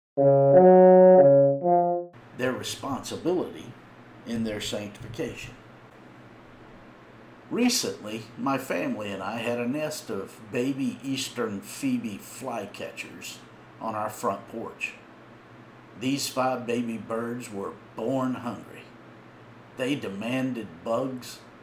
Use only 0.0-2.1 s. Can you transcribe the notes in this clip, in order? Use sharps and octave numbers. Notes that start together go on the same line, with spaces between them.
C#3
F#3
C#3
F3